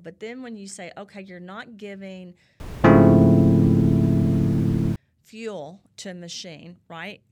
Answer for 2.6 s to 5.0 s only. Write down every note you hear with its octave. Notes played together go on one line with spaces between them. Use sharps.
G#2 C#3 F3 A3 C4 E4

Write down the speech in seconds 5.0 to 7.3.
fuel to a machine, right?